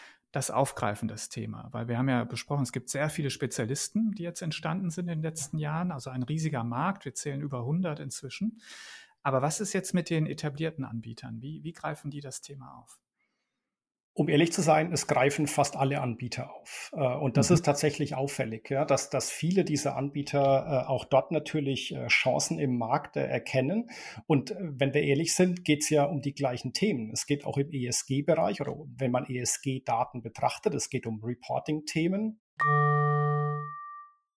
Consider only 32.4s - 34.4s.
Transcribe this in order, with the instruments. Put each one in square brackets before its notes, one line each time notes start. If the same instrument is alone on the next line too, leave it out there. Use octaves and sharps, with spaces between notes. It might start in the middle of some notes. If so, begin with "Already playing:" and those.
[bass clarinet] D3 [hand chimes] D6 A#6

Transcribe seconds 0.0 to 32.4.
das aufgreifen, das Thema? Weil wir haben ja besprochen, es gibt sehr viele Spezialisten, die jetzt entstanden sind in den letzten Jahren, also ein riesiger Markt. Wir zählen über 100 inzwischen. Aber was ist jetzt mit den etablierten Anbietern? Wie, wie greifen die das Thema auf? Um ehrlich zu sein, es greifen fast alle Anbieter auf. Äh, und das mhm. ist tatsächlich auffällig, ja, dass, dass viele dieser Anbieter äh, auch dort natürlich äh, Chancen im Markt erkennen. Und wenn wir ehrlich sind, geht es ja um die gleichen Themen. Es geht auch im ESG-Bereich oder wenn man ESG-Daten betrachtet, es geht um Reporting-Themen,